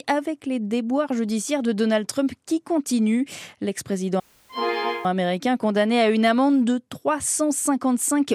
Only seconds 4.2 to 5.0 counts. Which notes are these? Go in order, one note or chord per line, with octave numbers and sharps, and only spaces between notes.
A#3 F4 G#4 C6